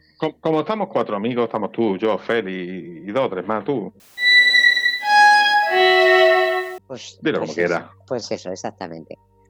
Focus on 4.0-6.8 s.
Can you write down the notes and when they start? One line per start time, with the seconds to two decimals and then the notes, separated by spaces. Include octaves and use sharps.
4.19 B6
5.03 G#5 G#6
5.65 F#4 E5